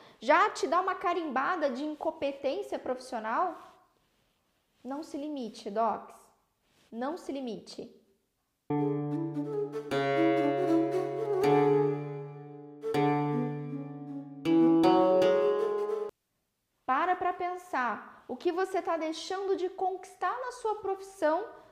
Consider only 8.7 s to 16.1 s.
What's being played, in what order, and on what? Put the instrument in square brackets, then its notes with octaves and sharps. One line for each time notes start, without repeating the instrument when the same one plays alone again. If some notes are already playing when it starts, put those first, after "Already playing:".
Already playing: [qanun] D3
[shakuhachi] G#4
D4
E4
D4
A4
G#4
A4
[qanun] C#3 [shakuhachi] G#4
[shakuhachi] E4
E4
D4
F#4
E4
F#4
A4
G#4
F#4
[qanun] D3 [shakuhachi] G#4
[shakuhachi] A4
[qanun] D3 [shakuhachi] G#4
[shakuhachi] B3
C#4
C#4
[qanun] E3 [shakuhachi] D4
[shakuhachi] C#4
B3
C#4
[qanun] F#3
[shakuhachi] F#4
G#4
[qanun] G#3 [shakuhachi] A4
[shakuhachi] G#4
A4
G#4
A4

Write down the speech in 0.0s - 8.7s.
já te dá uma carimbada de incompetência profissional? Não se limite, docs. Não se limite.